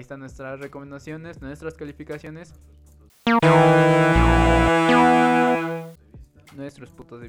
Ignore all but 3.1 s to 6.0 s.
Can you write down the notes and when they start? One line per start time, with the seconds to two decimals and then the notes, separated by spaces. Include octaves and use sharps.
3.27 A#3
3.42 D#3 E3
4.15 A#1
4.89 B3